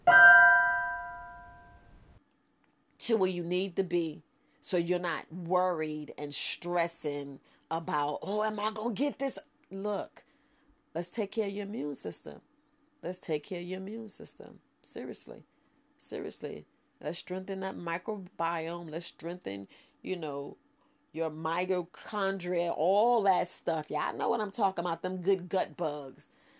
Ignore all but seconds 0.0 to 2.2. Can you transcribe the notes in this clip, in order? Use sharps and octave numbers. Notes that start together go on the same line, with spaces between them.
F5 B5 D#6 G6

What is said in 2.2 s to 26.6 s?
to where you need to be so you're not worried and stressing about, oh, am I gonna get this? Look, let's take care of your immune system. Let's take care of your immune system. Seriously. Seriously. Let's strengthen that microbiome. Let's strengthen, you know, your mitochondria, all that stuff. Y'all know what I'm talking about, them good gut bugs.